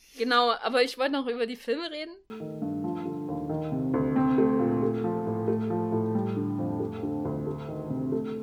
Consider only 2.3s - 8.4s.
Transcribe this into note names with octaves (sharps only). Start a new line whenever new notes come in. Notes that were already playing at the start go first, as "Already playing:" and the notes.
Already playing: A3
D#3
G2
F3
D3
D#2
D#3
C3
D2
C4
A3
A#2
A3
F3
A2
A3
F3
A2
G3
D3
F2
A3
D3
D2
A3
D#3
C3
A3